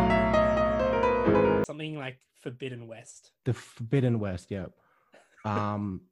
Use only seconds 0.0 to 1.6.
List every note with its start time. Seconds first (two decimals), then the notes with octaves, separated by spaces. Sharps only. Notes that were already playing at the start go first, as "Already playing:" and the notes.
Already playing: B1 A2 F#3 F5
0.10 E5
0.34 D#5
0.57 D#5
0.79 C5
0.93 A#4
1.03 B4
1.25 G#1 G#2 E3 G#3 C5
1.35 B4
1.44 A#4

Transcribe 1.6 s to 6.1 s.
something like Forbidden West. The Forbidden West, yeah. Um,